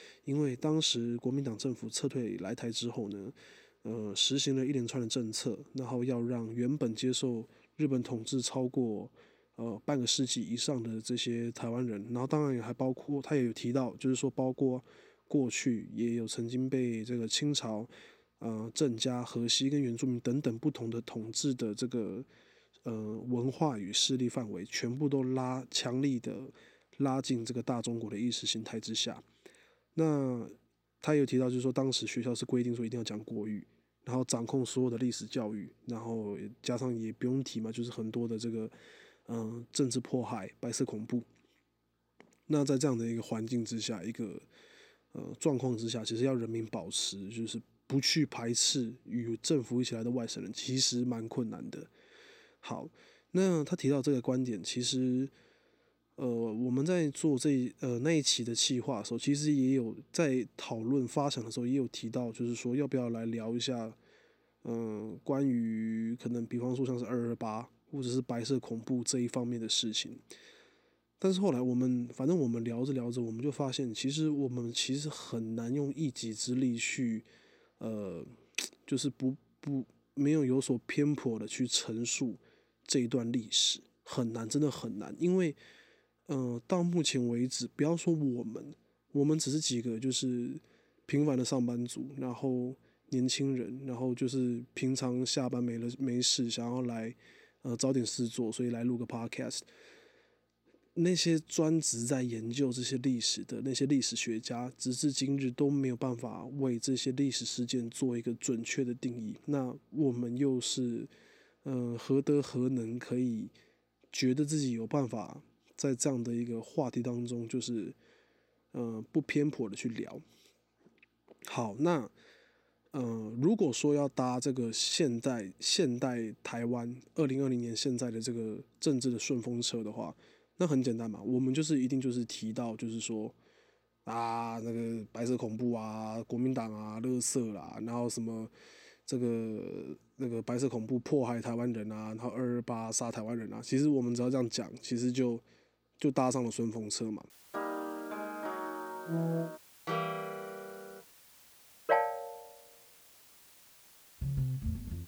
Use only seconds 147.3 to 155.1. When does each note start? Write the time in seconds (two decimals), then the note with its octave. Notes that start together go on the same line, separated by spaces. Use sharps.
147.54 G3 A#3 D#4
148.11 G#3
148.43 F#3 D#4
149.09 E3
149.87 E3 G3 A#3
151.89 A#4 C#5 D5 F5 G5 A5
154.21 C#3 F3
154.37 C3
154.62 E2 A2
154.75 G1
154.87 F2 E3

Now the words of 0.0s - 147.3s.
因为当时国民党政府撤退来台之后呢，呃，实行了一连串的政策，然后要让原本接受日本统治超过呃半个世纪以上的这些台湾人，然后当然也还包括他也有提到，就是说包括。过去也有曾经被这个清朝、呃郑家、河西跟原住民等等不同的统治的这个呃文化与势力范围，全部都拉强力的拉进这个大中国的意识形态之下。那他有提到，就是说当时学校是规定说一定要讲国语，然后掌控所有的历史教育，然后加上也不用提嘛，就是很多的这个嗯政治迫害、白色恐怖。那在这样的一个环境之下，一个呃，状况之下，其实要人民保持就是不去排斥与政府一起来的外省人，其实蛮困难的。好，那他提到这个观点，其实呃，我们在做这呃那一期的企划的时候，其实也有在讨论发想的时候，也有提到，就是说要不要来聊一下，嗯，关于可能比方说像是二二八或者是白色恐怖这一方面的事情。但是后来我们反正我们聊着聊着，我们就发现，其实我们其实很难用一己之力去，呃，就是不不没有有所偏颇的去陈述这一段历史，很难，真的很难。因为，嗯，到目前为止，不要说我们，我们只是几个就是平凡的上班族，然后年轻人，然后就是平常下班没了没事，想要来 呃找点事做，所以来录个 podcast。那些专职在研究这些历史的那些历史学家，直至今日都没有办法为这些历史事件做一个准确的定义。那我们又是，呃，何德何能可以觉得自己有办法在这样的一个话题当中，就是，呃，不偏颇的去聊？好，那，呃，如果说要搭这个现代现代台湾二零二零年现在的这个政治的顺风车的话，那很简单嘛，我们就是一定就是提到，就是说，啊，那个白色恐怖啊，国民党啊，乐色啦，然后什么这个那个白色恐怖迫害台湾人啊，然后二二八杀台湾人啊，其实我们只要这样讲，其实就就搭上了顺风车嘛。